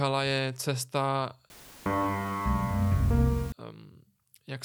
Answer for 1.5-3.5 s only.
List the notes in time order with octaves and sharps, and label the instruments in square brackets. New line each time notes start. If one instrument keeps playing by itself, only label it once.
[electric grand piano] G2 [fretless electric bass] G3
[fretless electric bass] B1 G#3
F#2 G#3
F1 C2
[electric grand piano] A#3